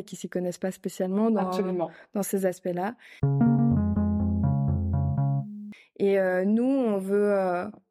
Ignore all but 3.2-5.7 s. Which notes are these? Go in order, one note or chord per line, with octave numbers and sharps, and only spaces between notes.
C#3
A#3
C#3
A#3
F2
G#3
F2 G#3
F2
C#3
F2
C#3
C#3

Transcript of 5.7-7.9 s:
Et euh, nous, on veut